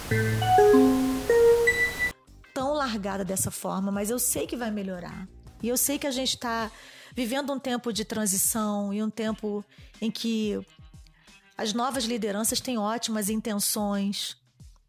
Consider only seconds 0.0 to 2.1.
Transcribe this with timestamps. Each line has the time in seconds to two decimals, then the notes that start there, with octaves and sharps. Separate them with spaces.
0.11 A2
0.42 F#5
0.58 G#4
0.73 C4
1.30 A#4
1.67 B6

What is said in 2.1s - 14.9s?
tão largada dessa forma, mas eu sei que vai melhorar. E eu sei que a gente está vivendo um tempo de transição e um tempo em que as novas lideranças têm ótimas intenções